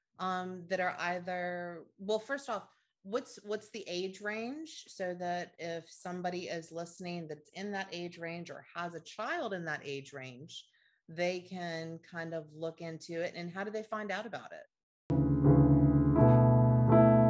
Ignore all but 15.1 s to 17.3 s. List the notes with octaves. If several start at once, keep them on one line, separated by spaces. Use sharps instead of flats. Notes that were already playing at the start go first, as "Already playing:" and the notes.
Already playing: D2 C#3 E3
D2 C#3 E3
B2 A3 E4
B2 A3 E4